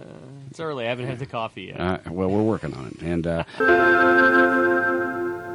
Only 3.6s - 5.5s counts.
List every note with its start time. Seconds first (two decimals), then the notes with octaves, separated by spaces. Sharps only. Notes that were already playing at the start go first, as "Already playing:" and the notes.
Already playing: C4 A4
3.68 F4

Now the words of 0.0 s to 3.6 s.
it's early. I haven't had the coffee yet. Uh, well, we're working on it. And uh,